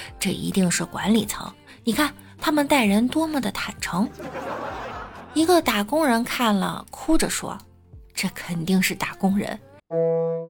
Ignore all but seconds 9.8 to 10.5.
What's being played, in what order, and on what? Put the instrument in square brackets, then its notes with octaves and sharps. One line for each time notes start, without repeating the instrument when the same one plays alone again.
[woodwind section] E3